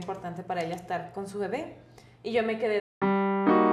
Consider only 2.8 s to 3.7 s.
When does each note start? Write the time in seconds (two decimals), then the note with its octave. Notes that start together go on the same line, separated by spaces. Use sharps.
3.02 G3
3.46 A#3 D#4 F#4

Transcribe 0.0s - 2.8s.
importante para ella estar con su bebé. Y yo me quedé